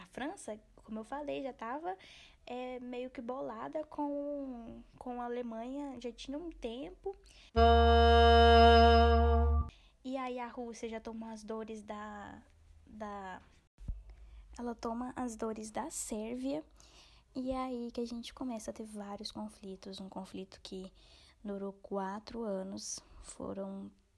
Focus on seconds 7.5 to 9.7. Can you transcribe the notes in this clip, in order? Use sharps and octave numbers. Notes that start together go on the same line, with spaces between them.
D2 A#3